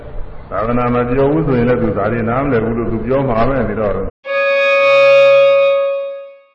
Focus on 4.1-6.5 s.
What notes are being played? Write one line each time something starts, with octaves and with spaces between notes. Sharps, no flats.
C#5 D#6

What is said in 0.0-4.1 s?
သာသနာမပြောဘူးဆိုရင်လည်းသူဒါတွေနားမလည်ဘူးလို့သူပြောမှာပဲပြီးတော့